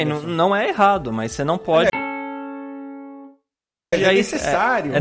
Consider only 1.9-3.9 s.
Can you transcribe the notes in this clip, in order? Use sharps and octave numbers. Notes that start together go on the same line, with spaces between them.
C#4 A4